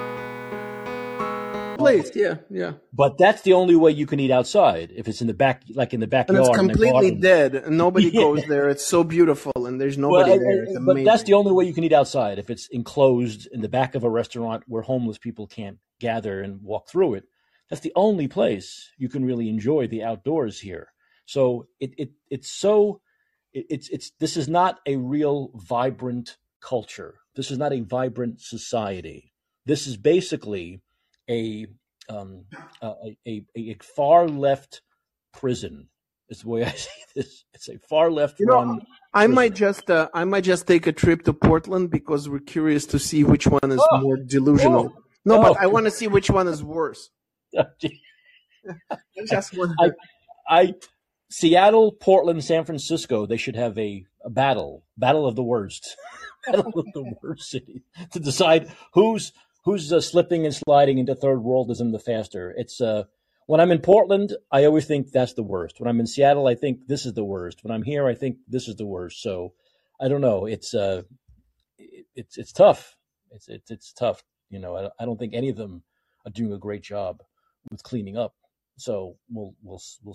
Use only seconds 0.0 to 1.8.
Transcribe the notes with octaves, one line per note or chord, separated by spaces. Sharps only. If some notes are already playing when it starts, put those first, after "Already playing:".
Already playing: B2 G#3 B3 D#6
B3
G#3
B3
G#3 C#6 E6
G#3